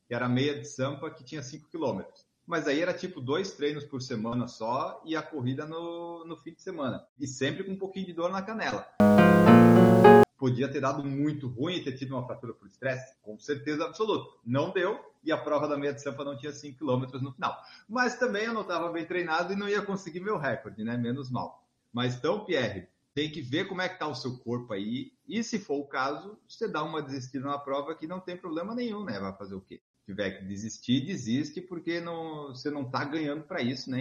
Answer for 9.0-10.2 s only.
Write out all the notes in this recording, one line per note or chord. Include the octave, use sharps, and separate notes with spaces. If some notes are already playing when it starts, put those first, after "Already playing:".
Already playing: G#2 B4
F3
A#2 A4
F#3
A#2 G#4